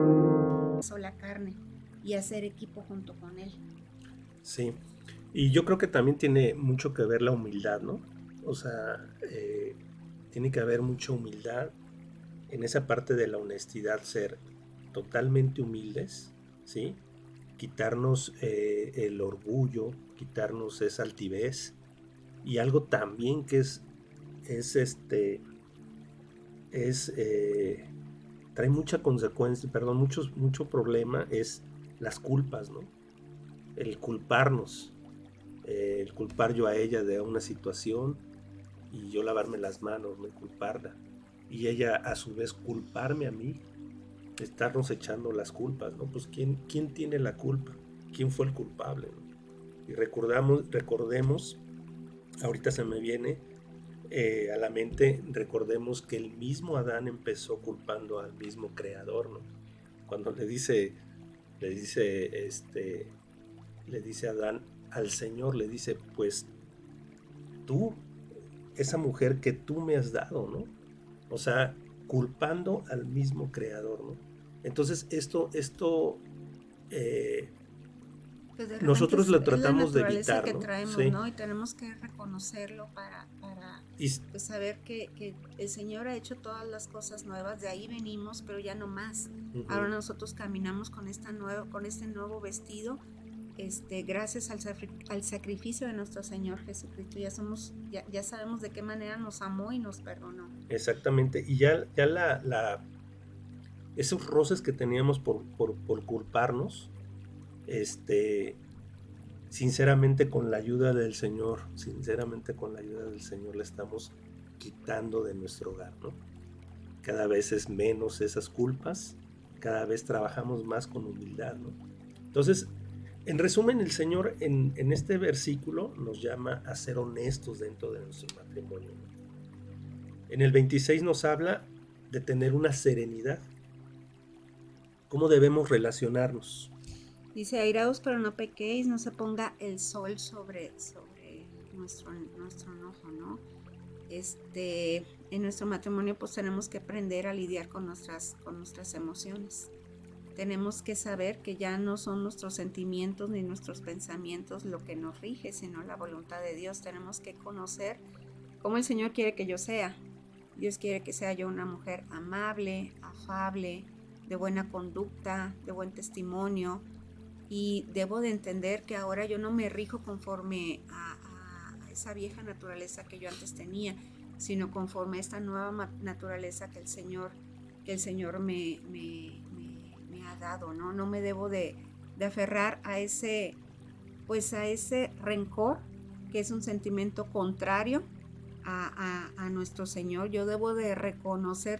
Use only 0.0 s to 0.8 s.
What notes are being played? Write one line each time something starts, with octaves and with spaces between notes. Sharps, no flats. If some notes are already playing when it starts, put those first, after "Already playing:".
Already playing: D3 D#3 F3 C4 D#4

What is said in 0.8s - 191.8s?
sola carne y a ser equipo junto con Él. Sí, y yo creo que también tiene mucho que ver la humildad, ¿no? O sea, eh, tiene que haber mucha humildad en esa parte de la honestidad, ser totalmente humildes, ¿sí? Quitarnos eh, el orgullo, quitarnos esa altivez y algo también que es, es este, es, eh, trae mucha consecuencia, perdón, muchos, mucho problema es las culpas, ¿no? El culparnos, eh, el culpar yo a ella de una situación y yo lavarme las manos, no culparla. Y ella a su vez culparme a mí, estarnos echando las culpas, ¿no? Pues ¿quién, quién tiene la culpa? ¿Quién fue el culpable? Y recordamos, recordemos, ahorita se me viene eh, a la mente, recordemos que el mismo Adán empezó culpando al mismo creador, ¿no? Cuando le dice, le dice, este, le dice Adán al Señor, le dice, pues tú, esa mujer que tú me has dado, ¿no? O sea, culpando al mismo creador, ¿no? Entonces esto, esto, eh, pues nosotros lo tratamos de evitar, que traemos, ¿no? Y tenemos que reconocerlo para, para pues, saber que, el Señor ha hecho todas las cosas nuevas, de ahí venimos, pero ya no más. Ahora nosotros caminamos con, esta nuevo, con este nuevo vestido este, gracias al, sacrificio de nuestro Señor Jesucristo, ya somos, ya, sabemos de qué manera nos amó y nos perdonó. Exactamente, y ya, la, esos roces que teníamos por, culparnos, este, sinceramente con la ayuda del Señor, sinceramente con la ayuda del Señor le estamos quitando de nuestro hogar. Cada vez es menos esas culpas, cada vez trabajamos más con humildad. Entonces, en resumen, el Señor en, este versículo nos llama a ser honestos dentro de nuestro matrimonio. En el 26 nos habla de tener una serenidad. ¿Cómo debemos relacionarnos? Dice, airaos pero no pequéis, no se ponga el sol sobre, sobre nuestro, nuestro enojo, ¿no? Este, en nuestro matrimonio pues tenemos que aprender a lidiar con nuestras, con nuestras emociones. Tenemos que saber que ya no son nuestros sentimientos ni nuestros pensamientos lo que nos rige, sino la voluntad de Dios. Tenemos que conocer cómo el Señor quiere que yo sea. Dios quiere que sea yo una mujer amable, afable, de buena conducta, de buen testimonio, y debo de entender que ahora yo no me rijo conforme a, esa vieja naturaleza que yo antes tenía, sino conforme a esta nueva naturaleza que el Señor, el Señor me, dado, ¿no? Me debo de, aferrar a ese, pues a ese rencor, que es un sentimiento contrario a, a, nuestro Señor. Yo debo de reconocer